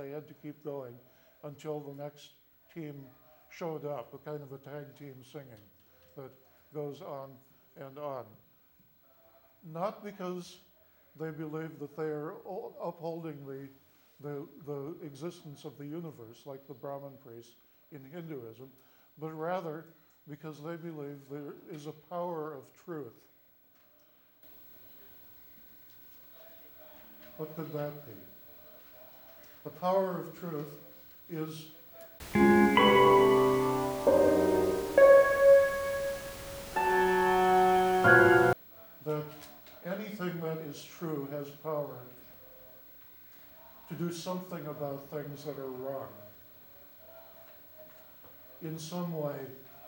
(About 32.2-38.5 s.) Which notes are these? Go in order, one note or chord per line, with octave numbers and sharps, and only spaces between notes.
G#3 C#4 F4
C3 D4 G4 A4 B4 B5 C#6
F#2 D4 D#4 G4 C5
C#5
F#3 A5
B2 F3 F5 B5 C#6 F#6 G#6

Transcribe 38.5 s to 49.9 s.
that anything that is true has power to do something about things that are wrong in some way